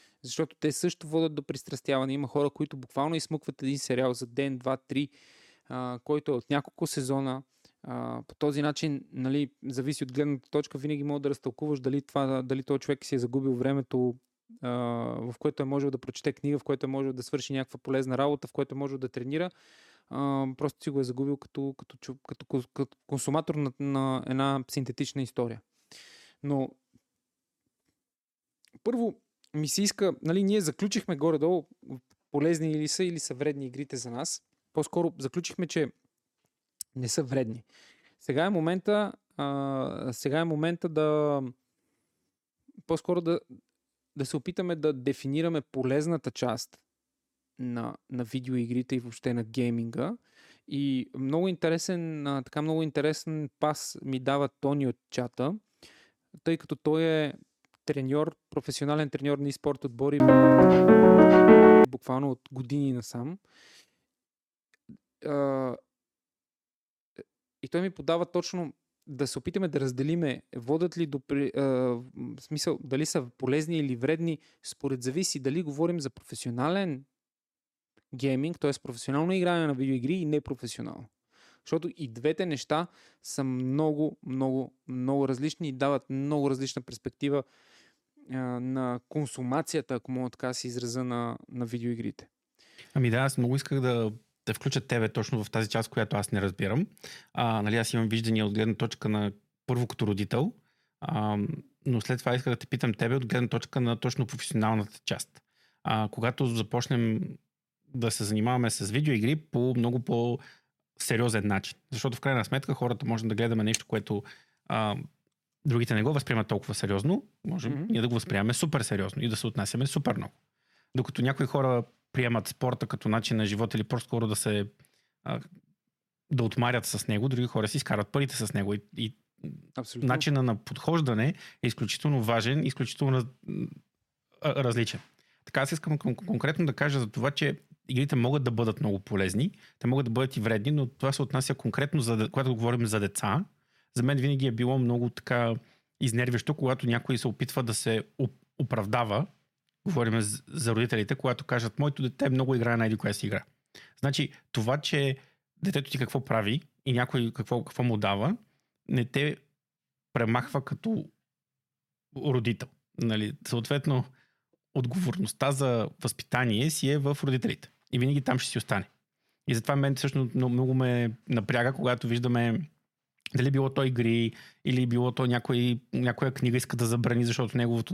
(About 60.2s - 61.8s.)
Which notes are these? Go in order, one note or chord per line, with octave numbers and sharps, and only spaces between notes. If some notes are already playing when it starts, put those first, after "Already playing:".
Already playing: C3 D#4
C4
D#4
F#3
F#3
A3
F#3
D#4
F#4
A3
F#4